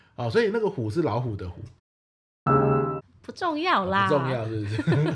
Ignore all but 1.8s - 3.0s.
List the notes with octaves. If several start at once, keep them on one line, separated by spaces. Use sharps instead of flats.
D#2 C#3 G#3 E6